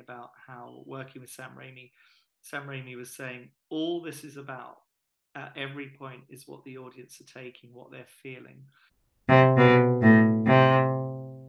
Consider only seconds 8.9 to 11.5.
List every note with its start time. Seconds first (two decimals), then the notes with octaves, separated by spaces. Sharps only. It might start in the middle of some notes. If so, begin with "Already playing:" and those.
9.29 C3
9.57 B2
10.02 A2
10.46 C3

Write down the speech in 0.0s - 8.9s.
about how working with sam raimi sam raimi was saying all this is about at every point is what the audience are taking what they're feeling